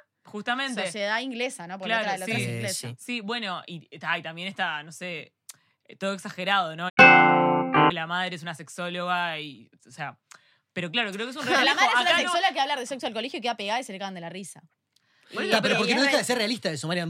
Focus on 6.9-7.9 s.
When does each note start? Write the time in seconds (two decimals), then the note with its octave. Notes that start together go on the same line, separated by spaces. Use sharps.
6.99 D3 F3 C4 C5 F#5
7.74 D3 D#3 G4